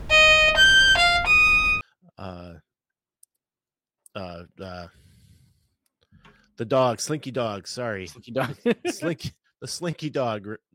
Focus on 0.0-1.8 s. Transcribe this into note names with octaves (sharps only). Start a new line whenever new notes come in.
D#5
G6
F5
D#6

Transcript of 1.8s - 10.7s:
uh, uh, uh, the dog, Slinky Dog. Sorry, Slinky dog. Slinky, the Slinky Dog r-